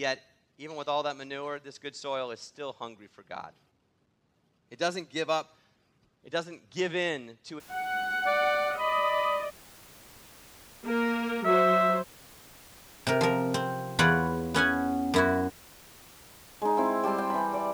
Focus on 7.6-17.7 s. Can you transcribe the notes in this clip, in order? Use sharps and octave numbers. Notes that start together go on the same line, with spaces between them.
F#5
D5
D5 D#5 B5
A#3 A#4
F#3 C5 E5
C3 A#4
F3 A#4
C4
E2 F4 B4 C#5 D5 F#5
B3 C#4 F#5 G#5
F#2 E4 F#4
G#3 D#4
C4 E4
G3 G4 A5 C6
G5
E3 B5
D5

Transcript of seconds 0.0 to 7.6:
yet, even with all that manure, this good soil is still hungry for God. It doesn't give up, it doesn't give in to